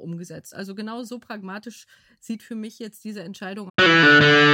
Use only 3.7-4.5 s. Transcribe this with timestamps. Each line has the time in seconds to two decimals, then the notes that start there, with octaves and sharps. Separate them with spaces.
3.79 F#3
3.86 E3
4.03 D3
4.21 D3